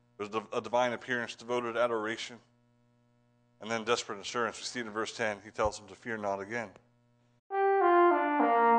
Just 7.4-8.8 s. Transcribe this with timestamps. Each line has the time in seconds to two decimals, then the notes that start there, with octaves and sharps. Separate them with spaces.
7.52 G4
7.81 F4
8.11 D4
8.40 A#3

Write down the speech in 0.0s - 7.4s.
there's a divine appearance, devoted adoration, and then desperate assurance. We see it in verse 10. He tells them to fear not again.